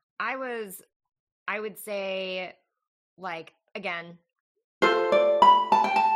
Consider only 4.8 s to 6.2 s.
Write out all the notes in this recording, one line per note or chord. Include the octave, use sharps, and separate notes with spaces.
F4 A4 C5
D5
B5
A5
G5
A5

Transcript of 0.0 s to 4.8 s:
I was, I would say, like, again,